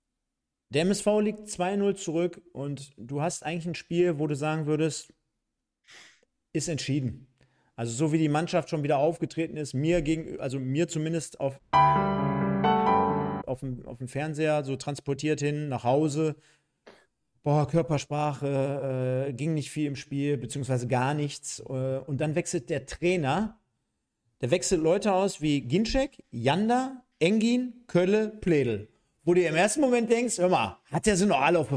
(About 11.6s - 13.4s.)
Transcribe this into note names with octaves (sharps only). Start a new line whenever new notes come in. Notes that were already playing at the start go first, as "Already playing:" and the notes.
D2 G5 B5
G3
C#3
G3
A3 F#5 A5
F#2 G5 B5
D3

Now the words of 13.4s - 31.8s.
auf, dem, auf dem Fernseher so transportiert hin nach Hause. Boah, Körpersprache, äh, ging nicht viel im Spiel, beziehungsweise gar nichts. Äh, und dann wechselt der Trainer, der wechselt Leute aus wie Ginczek, Janda, Engin, Kölle, Pledel. Wo du im ersten Moment denkst, hör mal, hat der sie noch alle auf der